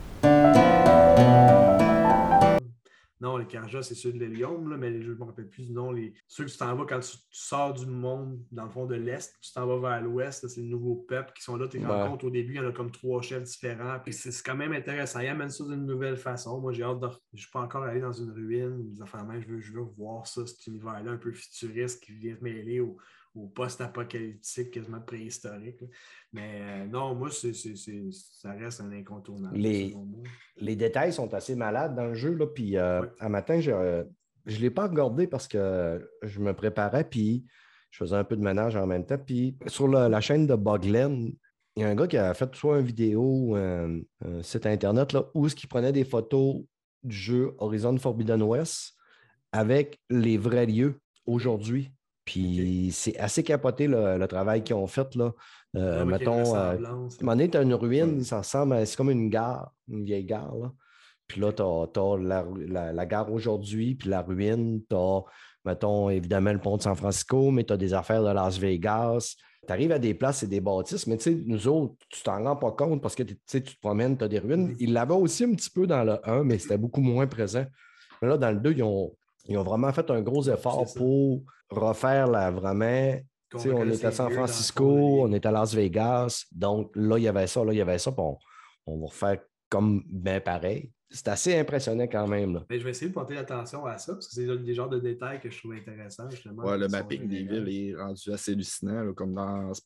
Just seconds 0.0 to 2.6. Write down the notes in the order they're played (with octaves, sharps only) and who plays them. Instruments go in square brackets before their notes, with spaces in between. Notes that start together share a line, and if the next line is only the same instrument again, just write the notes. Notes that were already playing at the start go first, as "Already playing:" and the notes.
[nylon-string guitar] D3 [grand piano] D5
[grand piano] E5
[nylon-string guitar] F3 B3 E4
[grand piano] F5
[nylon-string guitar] E2 [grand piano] E5
[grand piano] C5
[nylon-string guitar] B2 B3
[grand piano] D5
[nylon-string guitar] G2 [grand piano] D5
[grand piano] E5
[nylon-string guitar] E3 A3 E4
[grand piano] E5
A5
[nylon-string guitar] F2 [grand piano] G5
[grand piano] G5
[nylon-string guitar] E3 G3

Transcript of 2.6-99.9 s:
le. Non, les Karjas, c'est ceux de l'Hélium, là, mais je ne me rappelle plus du nom. Les... Ceux que tu t'en vas quand tu, tu sors du monde, dans le fond de l'Est, tu t'en vas vers l'Ouest, c'est les nouveaux peuples qui sont là. Tu les Ouais. rencontres au début, il y en a comme trois chefs différents. Puis c'est quand même intéressant. Ils amènent ça d'une nouvelle façon. Moi, j'ai hâte de. Je ne suis pas encore allé dans une ruine. Des affaires je, veux, je veux voir ça, cet univers-là un peu futuriste qui vient mêler au, au post-apocalyptique, quasiment préhistorique. là. Mais euh, non, moi, c'est, c'est- c'est- ça reste un incontournable. Les- les détails sont assez malades dans le jeu. Là, puis euh, Ouais. un matin, je ne l'ai pas regardé parce que je me préparais, puis je faisais un peu de ménage en même temps. Puis sur la, la chaîne de Boglen, il y a un gars qui a fait soit une vidéo ou un, un site internet là, où il prenait des photos du jeu Horizon Forbidden West avec les vrais lieux aujourd'hui. Puis c'est assez capoté le, le travail qu'ils ont fait. Là. Euh, Ouais, qu'il y a une mettons, euh, à un une ruine, ça ressemble à. C'est comme une gare, une vieille gare. Là. Puis là, tu as, la, la- la gare aujourd'hui, puis la ruine. Tu as, mettons, évidemment, le pont de San Francisco, mais tu as des affaires de Las Vegas. Tu arrives à des places et des bâtisses, mais tu sais, nous autres, tu t'en rends pas compte parce que tu te promènes, tu as des ruines. Mhm. Ils l'avaient aussi un petit peu dans le 1, mais c'était beaucoup moins présent. Mais là, dans le 2, ils ont, ils ont vraiment fait un gros effort pour refaire la, vraiment tu sais, on est à San Francisco, on est à Las Vegas. Donc là, il y avait ça, là, il y avait ça. on, on va refaire comme bien pareil. C'est assez impressionnant quand même. là. Mais je vais essayer de porter attention à ça, parce que c'est des genres de détails que je trouve intéressants, justement. Ouais, le mapping des villes est rendu assez hallucinant, là, comme dans